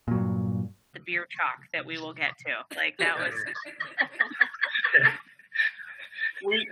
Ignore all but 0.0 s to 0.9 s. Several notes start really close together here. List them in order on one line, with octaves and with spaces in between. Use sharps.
A#2 F#3 G2